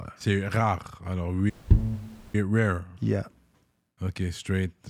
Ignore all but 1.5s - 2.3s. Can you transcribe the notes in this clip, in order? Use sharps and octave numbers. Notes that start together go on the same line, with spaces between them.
A2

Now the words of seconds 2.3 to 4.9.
rare. Yeah. Ok, straight,